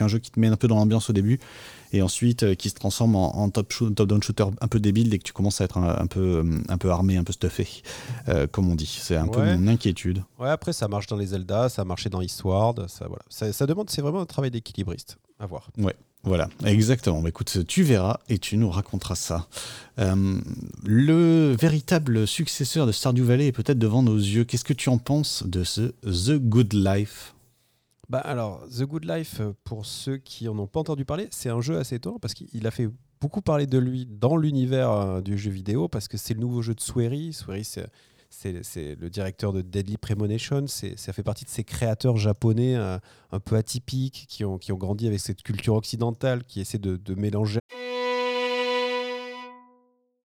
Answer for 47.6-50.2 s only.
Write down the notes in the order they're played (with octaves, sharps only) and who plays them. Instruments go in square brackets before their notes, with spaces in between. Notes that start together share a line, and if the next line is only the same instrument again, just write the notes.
[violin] B3 B4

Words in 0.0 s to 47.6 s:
un jeu qui te met un peu dans l'ambiance au début et ensuite qui se transforme en, top, top down shooter un peu débile dès que tu commences à être un, peu un peu armé, un peu stuffé, comme on dit. C'est un peu mon inquiétude. Ouais, après ça marche dans les Zelda, ça a marché dans Eastward, ça voilà, ça, ça demande c'est vraiment un travail d'équilibriste. À voir. Ouais. Voilà, exactement. Bah, écoute, tu verras et tu nous raconteras ça. Euh, le véritable successeur de Stardew Valley est peut-être devant nos yeux. Qu'est-ce que tu en penses de ce The Good Life? Bah alors, The Good Life, pour ceux qui en ont pas entendu parler, c'est un jeu assez étonnant parce qu'il a fait beaucoup parler de lui dans l'univers euh, du jeu vidéo parce que c'est le nouveau jeu de Swery. Swery, c'est c'est le directeur de Deadly Premonition. Ça fait partie de ces créateurs japonais un, peu atypiques qui ont, qui ont grandi avec cette culture occidentale, qui essaie de, mélanger